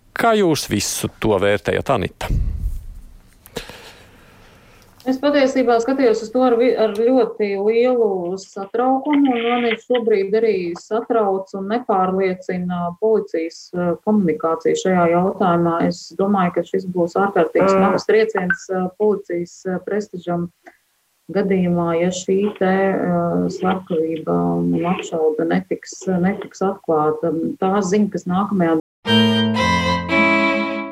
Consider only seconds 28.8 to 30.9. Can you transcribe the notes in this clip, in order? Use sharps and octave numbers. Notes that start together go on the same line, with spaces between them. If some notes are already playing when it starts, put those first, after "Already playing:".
A2 A#4 G6
F2 C5 B5
G#3 C#4 E4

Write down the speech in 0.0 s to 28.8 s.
Kā jūs visu to vērtējat, Anita? Es patiesībā skatījos uz to ar, ar ļoti lielu satraukumu, un mani šobrīd arī satrauc un nepārliecina policijas komunikācija šajā jautājumā. Es domāju, ka šis būs ārkārtīgi smags trieciens policijas prestižam. Uh, gadījumā, ja šī te uh, slepkavība un apšauda netiks, netiks atklāta, tā ziņa, kas nākamajā